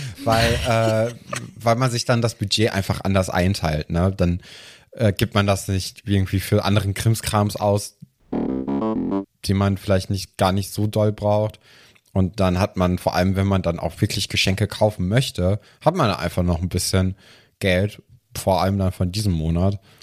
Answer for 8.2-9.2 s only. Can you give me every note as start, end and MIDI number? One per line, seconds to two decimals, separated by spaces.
8.32 8.45 27
8.48 8.61 36
8.67 8.78 37
8.81 8.94 45
8.95 9.10 29
9.11 9.18 43